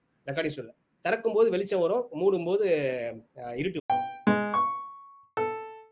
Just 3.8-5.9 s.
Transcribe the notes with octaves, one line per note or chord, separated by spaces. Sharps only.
G5
G#3
C#6
A4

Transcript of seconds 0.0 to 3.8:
ரெக்கார்டிங் ஸ்டுடியோல திறக்கும் போது வெளிச்சம் வரும் மூடும் போது இருட்டு